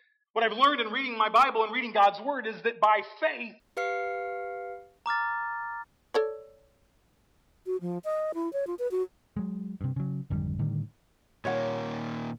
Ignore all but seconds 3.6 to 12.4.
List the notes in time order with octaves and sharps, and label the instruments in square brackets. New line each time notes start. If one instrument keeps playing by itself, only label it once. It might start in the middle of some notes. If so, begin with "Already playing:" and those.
[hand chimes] G4 B4 F5 F6 C7 C#7
[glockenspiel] A#5 D6 F6 A6
[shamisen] A4 C#5 D5
[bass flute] F#4
F3
D#5
E4
C#5
F4
B4
F#4
[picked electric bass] F#3 G#3
G2 C3
C#3 F#3
G#1 F2 D3 G3
A2 D3 D#3 G3
[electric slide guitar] A#2 D#3 A#3 [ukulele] C#5 F#5